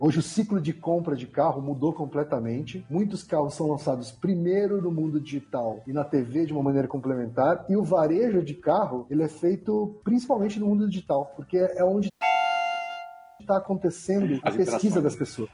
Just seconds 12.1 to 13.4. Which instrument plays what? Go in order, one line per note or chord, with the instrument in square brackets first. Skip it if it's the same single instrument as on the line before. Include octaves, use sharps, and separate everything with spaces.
[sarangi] F5 [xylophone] F#5 A5